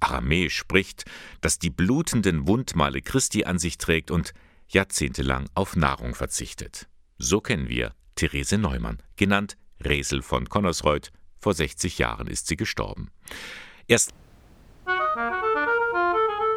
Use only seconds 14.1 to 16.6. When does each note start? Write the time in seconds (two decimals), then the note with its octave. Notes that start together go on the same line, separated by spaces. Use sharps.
14.88 F#4
15.00 D#5
15.16 A#3
15.31 F#4
15.42 A4
15.55 D4
15.67 A#4
15.80 A#4
15.93 F4
16.13 A4
16.28 G#4
16.40 A4